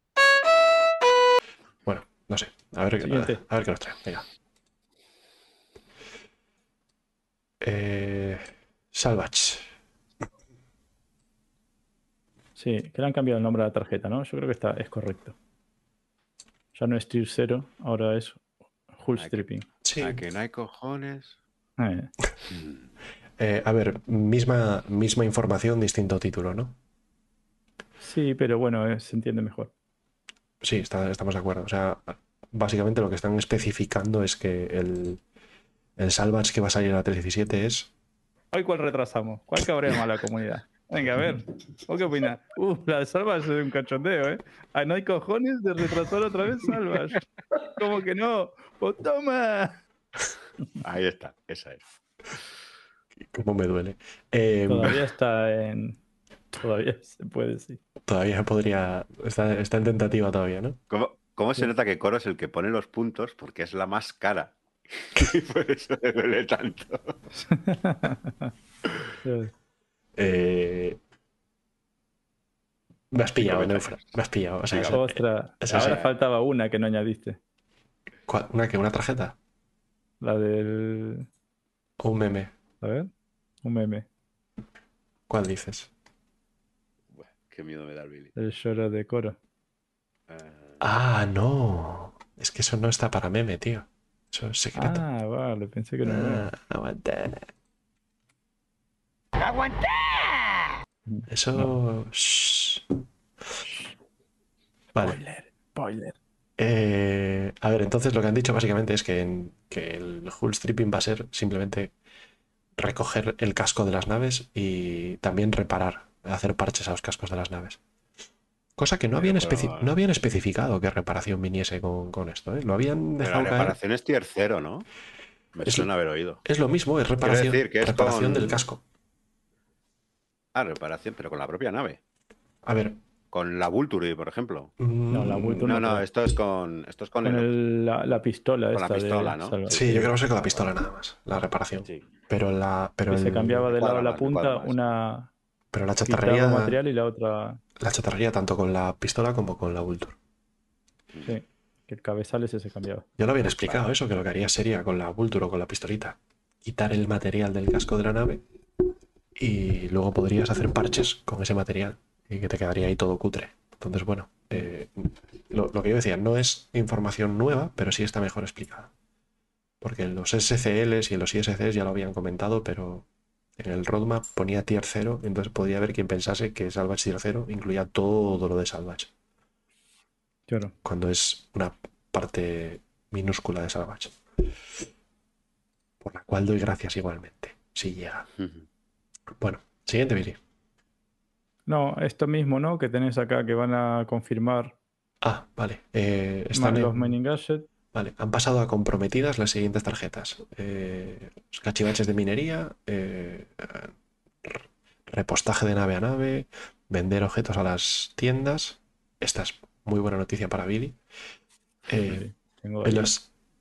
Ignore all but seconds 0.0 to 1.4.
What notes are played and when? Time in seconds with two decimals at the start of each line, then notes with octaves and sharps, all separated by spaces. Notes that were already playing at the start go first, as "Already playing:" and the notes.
0.17 C#5
0.45 E5
1.01 B4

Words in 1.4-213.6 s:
Bueno, no sé. A ver, a ver qué nos trae. Venga. Eh, Salvage. Sí, que le han cambiado el nombre a la tarjeta, ¿no? Yo creo que está, es correcto. No es Tier 0, ahora es Hull Hay que- Stripping. Sí. A que no hay cojones. Eh, Eh, a ver, misma, misma información, distinto título, ¿no? sí, pero bueno, eh, se entiende mejor. Sí, está- estamos de acuerdo. O sea, básicamente lo que están especificando es que el, el Salvage que va a salir a la 317 es. Hoy cuál retrasamos, cuál cabremos a la comunidad. Venga, a ver, ¿vos qué opinas? Uh, la de Salvage es un cachondeo, ¿eh? Ah, no hay cojones de retrasar otra vez Salvage. ¿Cómo que no? ¡Pues toma! Ahí está, esa es. ¿Cómo me duele? Eh, Todavía está en... Todavía se puede decir. todavía podría. Está, está en tentativa todavía, ¿no? ¿Cómo, cómo se nota que Coro es el que pone los puntos? Porque es la más cara. Y por eso le duele tanto. Eh, me has pillado. Neufra. Me has pillado. O sea, Venga, esa- Ostras, esa- ahora esa- faltaba una que no añadiste. ¿cuál- ¿Una que ¿Una tarjeta? La del... ¿O un meme? A ver, un meme. ¿Cuál dices? Buah, qué miedo me da el Billy. El lloro de coro. Eh, Ah, no. Es que eso no está para meme, tío. Eso es secreto. Ah, vale, pensé que no era. Ah, aguanta. ¡Aguanté! Eso. shh. Vale. Spoiler, spoiler. Eh, a ver, entonces lo que han dicho básicamente es que, en- que el hull stripping va a ser simplemente recoger el casco de las naves y también reparar, hacer parches a los cascos de las naves. Cosa que no habían, pero- no habían especificado qué reparación viniese con, con esto. ¿eh? Lo habían pero dejado la caer. reparación es tier cero, ¿no? Me Es- suena haber oído. Es lo mismo, es reparación, decir que es reparación con- del casco. Ah, reparación, pero con la propia nave. A ver. Con la Vulture, por ejemplo. No, la Vulture No, no, esto es con. Esto es con, Con el. el- la, la pistola Con la esta de pistola, ¿no? Salvador. Sí, yo creo que ser con la pistola nada más, la reparación. Sí. Pero la, pero se cambiaba de lado la cuadra punta, una pero la chatarrería, material y la otra, la chatarrería tanto con la pistola como con la Vulture. sí, que el cabezal ese se cambiaba. Ya lo habían explicado eso, que lo que haría sería con la Vulture o con la pistolita quitar el material del casco de la nave y luego podrías hacer parches con ese material y que te quedaría ahí todo cutre. Entonces, bueno, eh, lo, lo que yo decía, no es información nueva, pero sí está mejor explicada. Porque en los SCLs y en los ISCs ya lo habían comentado, pero En el roadmap ponía tier 0, entonces podría haber quien pensase que Salvage tier 0 incluía todo lo de Salvage. Claro. Cuando es una parte minúscula de Salvage. Por la cual doy gracias igualmente, si llega. Bueno, siguiente, Billy. No, esto mismo, ¿no? Que tenés acá que van a confirmar Ah, vale. eh, están en- los mining gadgets. Vale, han pasado a comprometidas las siguientes tarjetas. Eh, cachivaches de minería, eh, repostaje de nave a nave, vender objetos a las tiendas. Esta es muy buena noticia para Billy. Eh, Tengo el,